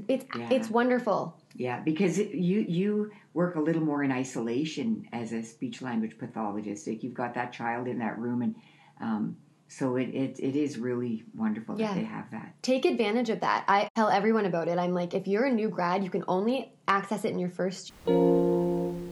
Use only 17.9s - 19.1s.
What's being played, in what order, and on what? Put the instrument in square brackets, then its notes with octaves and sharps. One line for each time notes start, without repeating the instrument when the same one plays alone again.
[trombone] F3 [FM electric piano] C#4 A#4